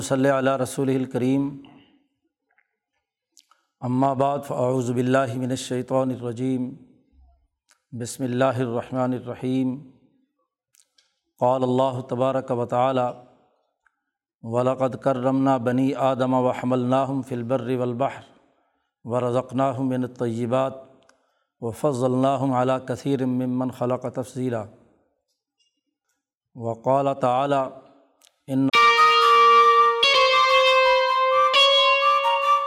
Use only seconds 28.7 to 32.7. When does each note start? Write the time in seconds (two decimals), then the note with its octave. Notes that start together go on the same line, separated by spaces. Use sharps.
28.74 A#4 D6
28.97 D#6
29.21 D6
30.04 C#5
30.15 C5 C#6
30.32 D6
30.49 C#6
30.67 C6
30.85 B5
31.08 C6
31.31 D6
31.54 C#5 C#6
31.77 C6
32.01 D6
32.24 A#5
32.42 D6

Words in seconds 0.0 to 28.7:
صلی علیہ رسول الکریم بعد فاعوذ باللہ من الشیطان الرجیم بسم اللہ الرحمن الرحیم قال اللہ تبارک و تعالی ولقد کرمنا بنی آدم و حملناہم فی البر والبحر ورزقناہم من الطیبات و فض اللّہ علیٰ کثیر ممن خلق تفصیلہ وقال تعلیٰ ان